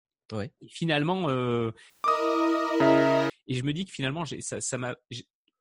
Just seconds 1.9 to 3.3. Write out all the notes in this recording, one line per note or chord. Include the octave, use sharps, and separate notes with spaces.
E4 A#4 D#5 D6 D#6
C#3 E5 A#5